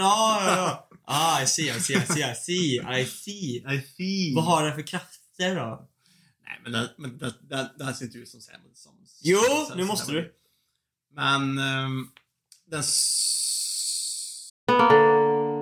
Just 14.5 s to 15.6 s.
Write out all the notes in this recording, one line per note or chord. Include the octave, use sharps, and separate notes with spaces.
B3
A#3
D3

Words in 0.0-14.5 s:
Ja, ja, ja. Ah, I see, I see, I see, I see, I see. Nej, fy. Vad har den för krafter då? Nej, men den, men den, den ser inte ut som Sam. och- Som, Jo, som, nu som måste du. Men... ehm, den...